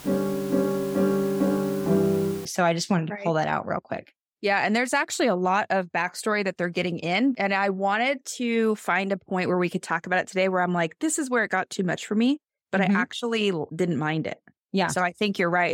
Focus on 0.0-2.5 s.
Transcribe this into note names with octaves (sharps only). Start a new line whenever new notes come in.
D3 G3 C#4
D3 G3 C#4
D3 G3 C#4
D3 G3 C#4
G2 E3 G3